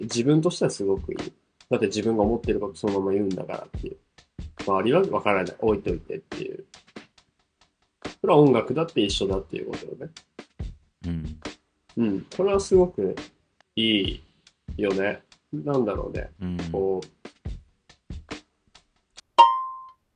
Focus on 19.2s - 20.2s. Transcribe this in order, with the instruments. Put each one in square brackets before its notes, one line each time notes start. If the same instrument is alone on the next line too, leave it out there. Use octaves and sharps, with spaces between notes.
[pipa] A#5 C6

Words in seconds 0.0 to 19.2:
自分としてはすごくいい。だって自分が思ってることそのまま言うんだからっていう。周りはわからない。置いといてっていう。それは音楽だって一緒だっていうことよね。うんうん。これはすごくいいよね。なんだろうね。うんこう、